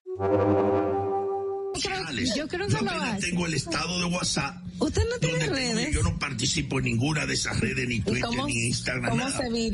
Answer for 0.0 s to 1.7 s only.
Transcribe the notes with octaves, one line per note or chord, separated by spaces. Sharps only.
F#4
G2 G4
G#2
G2
G#2
G2
G#2
G2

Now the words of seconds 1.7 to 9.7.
sociales. yo creo que lo apenas tengo el estado de WhatsApp. ¿Usted no tiene redes? yo no participo en ninguna de esas redes, ni Twitter, cómo- ni Instagram, cómo nada. se vir-